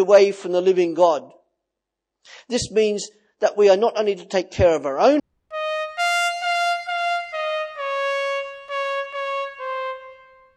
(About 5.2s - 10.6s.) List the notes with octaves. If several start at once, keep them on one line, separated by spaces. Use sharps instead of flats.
D#5
F5
F5
F5
D#5
C#5
C#5
C#5
C5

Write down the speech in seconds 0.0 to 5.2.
away from the living God. This means that we are not only to take care of our own